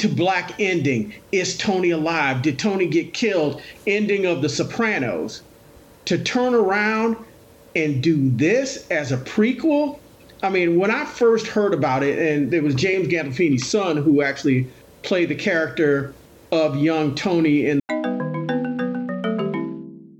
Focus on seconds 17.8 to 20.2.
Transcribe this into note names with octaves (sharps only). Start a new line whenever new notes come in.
B3 D#4 D#5
G3 B3 B4
D#3
D#3 E4
B3 C4 B4
B3
F#3 B3 B4
B3
F#3
F#3 A3 A4
D#3 G3 G4
C4 E4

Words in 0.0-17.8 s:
to black ending? Is Tony alive? Did Tony get killed? Ending of The Sopranos to turn around and do this as a prequel? I mean, when I first heard about it, and it was James Gandolfini's son who actually played the character of young Tony in